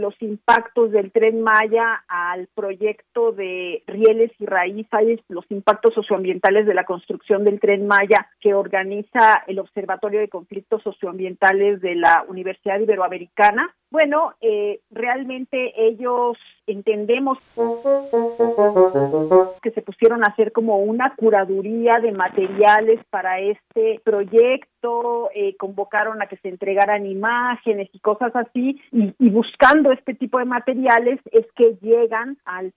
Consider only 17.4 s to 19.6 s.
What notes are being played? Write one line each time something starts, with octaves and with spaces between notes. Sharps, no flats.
A#3
C#4
A#3
A#3
G#3
F#3
C#3
D#3
F#3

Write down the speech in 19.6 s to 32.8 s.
que se pusieron a hacer como una curaduría de materiales para este proyecto, eh, convocaron a que se entregaran imágenes y cosas así, y, buscando este tipo de materiales es que llegan al